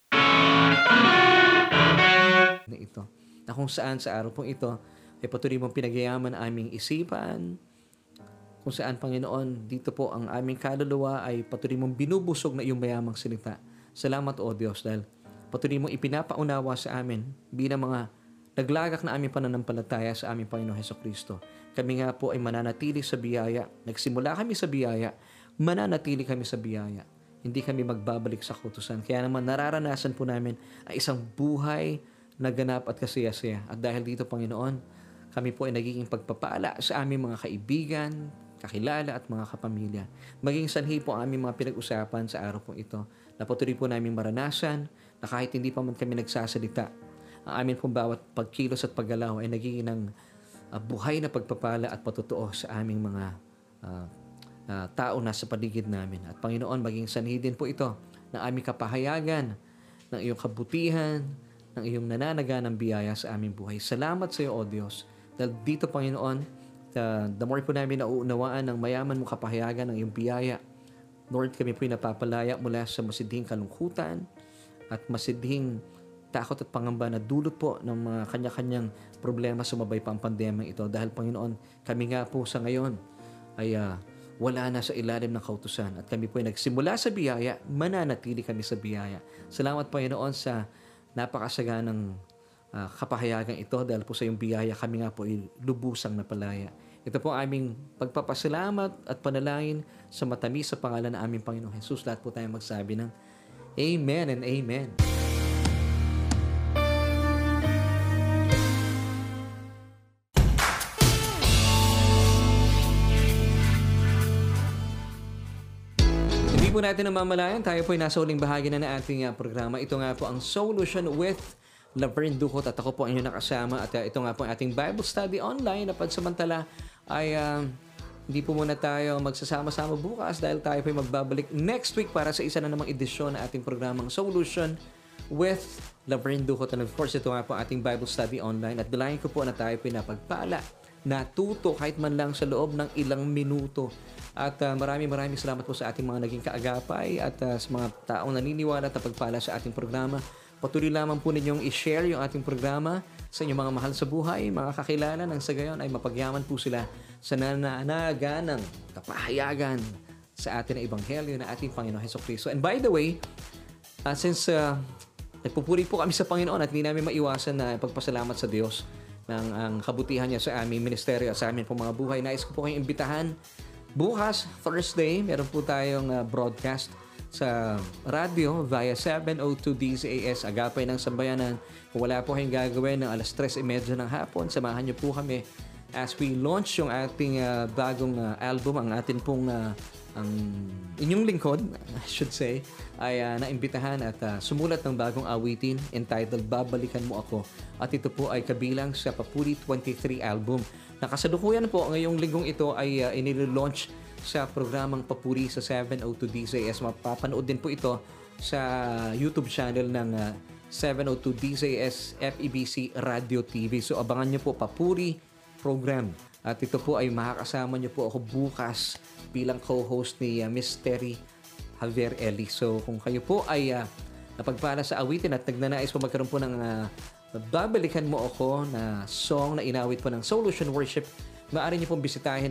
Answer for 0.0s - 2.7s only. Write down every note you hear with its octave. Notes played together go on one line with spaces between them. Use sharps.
C#4 A4
F5
A#3 B4
F4 F#4
E2 D3
F#4 C#5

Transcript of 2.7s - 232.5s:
na ito na kung saan sa araw pong ito ay patuloy mong pinagyayaman aming isipan, kung saan, Panginoon, dito po ang aming kaluluwa ay patuloy mong binubusog na iyong mayamang salita Salamat o Diyos dahil patuloy mo ipinapaunawa sa amin bilang mga naglagak na aming pananampalataya sa aming Panginoon Heso Kristo. Kami nga po ay mananatili sa biyaya. Nagsimula kami sa biyaya, mananatili kami sa biyaya. Hindi kami magbabalik sa kutusan. Kaya naman nararanasan po namin ang isang buhay na ganap at kasiyasaya. At dahil dito, Panginoon, kami po ay nagiging pagpapala sa aming mga kaibigan, kakilala at mga kapamilya. Maging sanhi po ang aming mga pinag-usapan sa araw po ito na patuloy po namin maranasan na kahit hindi pa man kami nagsasalita, ang amin pong bawat pagkilos at paggalaw ay nagiging ng uh, buhay na pagpapala at patutuo sa aming mga uh, uh, tao na sa paligid namin. At Panginoon, maging sanhi din po ito ng aming kapahayagan, ng iyong kabutihan, ng iyong nananaga ng biyaya sa aming buhay. Salamat sa iyo, O Diyos. Dahil dito, Panginoon, the, the more po namin nauunawaan ng mayaman mo kapahayagan ng iyong biyaya, Lord, kami po'y napapalaya mula sa masidhing kalungkutan at masidhing takot at pangamba na dulot po ng mga kanya-kanyang problema sumabay pa ang pandemya ito. Dahil Panginoon, kami nga po sa ngayon ay uh, wala na sa ilalim ng kautusan at kami po ay nagsimula sa biyaya, mananatili kami sa biyaya. Salamat Panginoon sa napakasaganang uh, kapahayagan ito dahil po sa iyong biyaya kami nga po ay lubusang napalaya. Ito po aming pagpapasalamat at panalangin sa matamis sa pangalan ng aming Panginoong Jesus. Lahat po tayo magsabi ng Amen and Amen. Hindi po natin namamalayan, tayo po ay nasa uling bahagi na ng ating uh, programa. Ito nga po ang Solution with Laverne Ducot at ako po ang inyong nakasama at uh, ito nga po ang ating Bible study online na pansamantala ay uh, hindi po muna tayo magsasama-sama bukas dahil tayo po magbabalik next week para sa isa na namang edisyon ng ating programang Solution with Laverne Ducot. And of course, ito nga po ating Bible study online. At bilangin ko po na tayo po napagpala, natuto kahit man lang sa loob ng ilang minuto. At uh, maraming maraming salamat po sa ating mga naging kaagapay at uh, sa mga taong naniniwala at napagpala sa ating programa. Patuloy lamang po ninyong i-share yung ating programa sa inyong mga mahal sa buhay, mga kakilala nang sa gayon ay mapagyaman po sila sa nananaga ng kapahayagan sa atin na Ebanghelyo na ating Panginoon Heso Kristo. And by the way, uh, since uh, nagpupuri po kami sa Panginoon at hindi namin maiwasan na pagpasalamat sa Diyos ng ang kabutihan niya sa aming ministeryo at sa amin po mga buhay, nais ko po kayong imbitahan bukas, Thursday, meron po tayong uh, broadcast sa radyo via 702 DZAS Agapay ng Sambayanan. Kung wala po kayong gagawin ng alas 3.30 ng hapon, samahan niyo po kami as we launch yung ating uh, bagong uh, album, ang atin pong uh, ang inyong lingkod, I should say, ay uh, naimbitahan at uh, sumulat ng bagong awitin entitled Babalikan Mo Ako. At ito po ay kabilang sa Papuri 23 album. Nakasalukuyan po ngayong linggong ito ay uh, inililaunch sa programang Papuri sa 702 DZS. Mapapanood din po ito sa YouTube channel ng uh, 702 DZS FEBC Radio TV. So abangan nyo po Papuri program. At ito po ay makakasama nyo po ako bukas bilang co-host ni uh, Miss Terry Javier Eli. So kung kayo po ay uh, napagpala sa awitin at nagnanais po magkaroon po ng uh, babalikan mo ako na song na inawit po ng Solution Worship, maaari niyo pong bisitahin